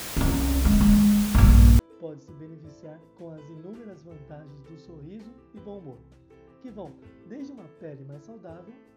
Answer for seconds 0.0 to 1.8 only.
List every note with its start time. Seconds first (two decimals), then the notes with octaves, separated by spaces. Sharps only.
0.17 C2 C#4
0.65 G#3
0.81 G#3
1.35 A#1 G2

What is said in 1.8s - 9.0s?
pode se beneficiar com as inúmeras vantagens do sorriso e bom humor, que vão desde uma pele mais saudável,